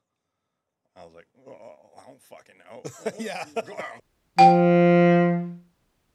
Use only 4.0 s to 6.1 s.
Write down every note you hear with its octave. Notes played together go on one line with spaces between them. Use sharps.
F3 G5